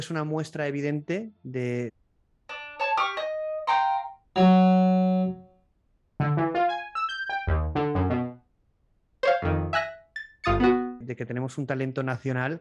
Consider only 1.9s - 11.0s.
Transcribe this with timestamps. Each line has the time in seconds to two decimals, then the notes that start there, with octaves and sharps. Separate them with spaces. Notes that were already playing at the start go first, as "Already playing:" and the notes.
2.49 D4
2.80 C#5 A5
2.97 G4 C#6 F6
3.17 D#5
3.67 F5 G5 A#5 C6
4.36 F#3
6.20 D3
6.37 E3
6.54 F4
6.69 G#5
6.95 E6
7.09 G6
7.29 G5
7.47 D#2
7.75 D3
7.95 F#2
8.10 B2
9.23 C5 C#5 F5
9.42 F2 D#3
9.73 E5 G#5 F#6 A#6
10.16 A6
10.44 G1 F4 D#6 A6 C#7
10.60 B3 F#4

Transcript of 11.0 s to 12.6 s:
de que tenemos un talento nacional,